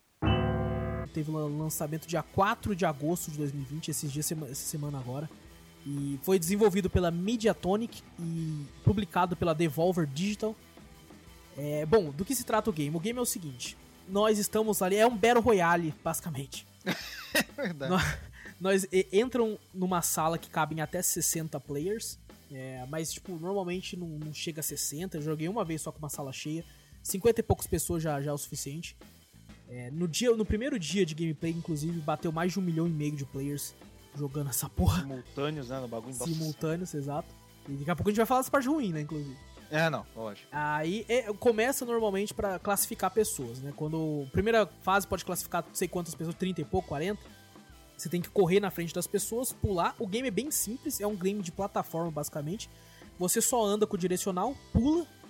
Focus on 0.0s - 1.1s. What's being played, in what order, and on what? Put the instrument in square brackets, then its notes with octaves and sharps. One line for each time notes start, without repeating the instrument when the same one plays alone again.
[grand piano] A1 D2 C4 E7 F#7